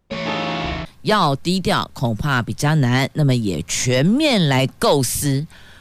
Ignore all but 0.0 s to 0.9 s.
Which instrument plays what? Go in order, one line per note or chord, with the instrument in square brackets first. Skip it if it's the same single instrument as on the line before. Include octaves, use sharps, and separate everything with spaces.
[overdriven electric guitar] E3 C#5 [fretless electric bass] A3
[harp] D#4 A4 [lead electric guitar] F4 G#4
[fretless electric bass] E1 C#2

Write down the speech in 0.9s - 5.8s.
要低调恐怕比较难，那么也全面来构思。